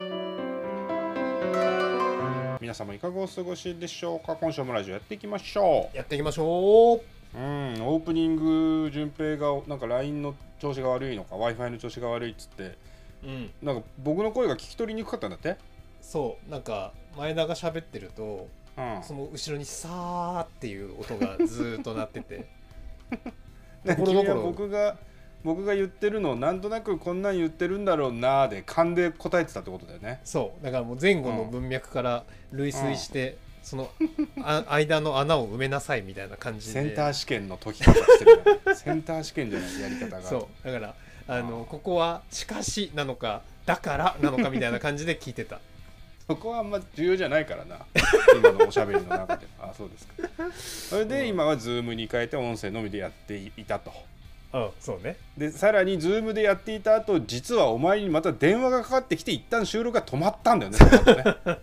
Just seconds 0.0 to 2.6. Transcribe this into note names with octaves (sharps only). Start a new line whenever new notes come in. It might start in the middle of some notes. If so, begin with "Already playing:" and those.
Already playing: F#3 D5
E4
C4
G3
E4
C4
F#3
E5
D5
F#4
D5
B3
C5
C3